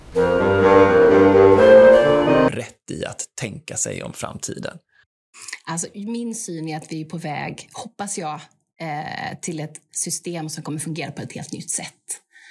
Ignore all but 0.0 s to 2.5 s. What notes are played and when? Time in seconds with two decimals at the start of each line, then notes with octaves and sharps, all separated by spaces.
0.15 F2 A#4
0.39 G2
0.62 G2
0.86 F2
1.00 A2
1.09 G2
1.33 G2
1.51 A#4
1.56 A2 C5
1.80 A#2
1.91 D5
2.03 A#2 D3
2.26 C3 D#3 D#5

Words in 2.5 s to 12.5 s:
rätt i att tänka sig om framtiden? Alltså, min syn är att vi är på väg, hoppas jag, eh, till ett system som kommer fungera på ett helt nytt sätt.